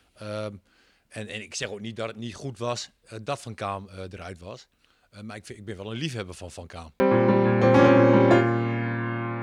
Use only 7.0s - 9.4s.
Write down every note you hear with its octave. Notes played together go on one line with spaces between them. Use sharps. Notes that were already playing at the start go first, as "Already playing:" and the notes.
Already playing: G3 C4
A#2
G3
A#2
A#2 C4
A#2 C#4
C4
A#2
G3
A#2 F4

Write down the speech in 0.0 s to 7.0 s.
Ehm, en, en ik zeg ook niet dat het niet goed was eh, dat Van Kaam eruit was. Eh, maar ik, vind, ik ben wel een liefhebber van Van Kaam.